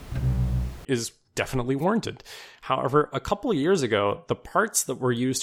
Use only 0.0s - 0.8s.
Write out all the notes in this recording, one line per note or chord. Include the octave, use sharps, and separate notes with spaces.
B1 C3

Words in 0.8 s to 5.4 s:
is definitely warranted. However, a couple of years ago, the parts that were used